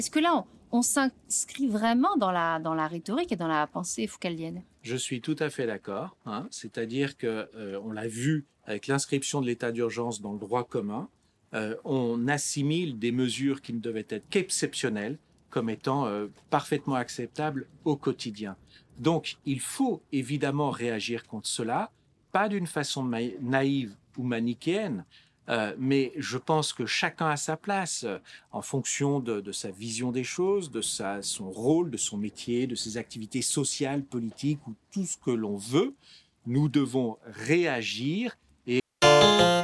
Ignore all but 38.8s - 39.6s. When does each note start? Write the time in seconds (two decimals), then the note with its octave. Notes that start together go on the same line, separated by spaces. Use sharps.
39.02 D3 F4
39.21 G#3
39.39 F3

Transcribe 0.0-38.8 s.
Est-ce que là, on, s'inscrit vraiment dans la, dans la rhétorique et dans la pensée foucaldienne Je suis tout à fait d'accord. Hein. C'est-à-dire que euh, on l'a vu avec l'inscription de l'état d'urgence dans le droit commun. Euh, on assimile des mesures qui ne devaient être qu'exceptionnelles comme étant euh, parfaitement acceptables au quotidien. Donc, il faut évidemment réagir contre cela, pas d'une façon naïve ou manichéenne, euh, mais je pense que chacun a sa place euh, en fonction de, sa vision des choses, de sa, son rôle, de son métier, de ses activités sociales, politiques ou tout ce que l'on veut. Nous devons réagir et